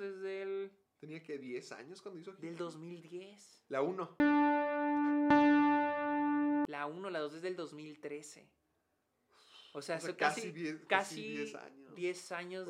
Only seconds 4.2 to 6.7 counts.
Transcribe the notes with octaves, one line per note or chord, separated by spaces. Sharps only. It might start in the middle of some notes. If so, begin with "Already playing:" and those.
Already playing: D4
D4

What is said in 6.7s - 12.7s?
La 1, la 2 es del 2013. O sea, O sea, casi casi, 10 casi casi 10 años. 10 años